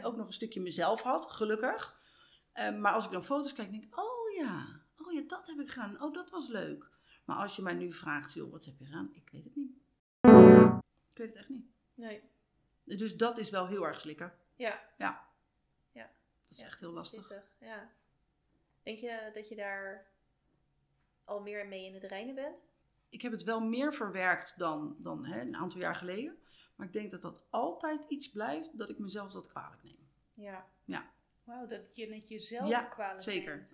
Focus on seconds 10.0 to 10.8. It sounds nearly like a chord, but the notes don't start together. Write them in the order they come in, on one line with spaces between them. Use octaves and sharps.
B3 A3 G2 B2 F#3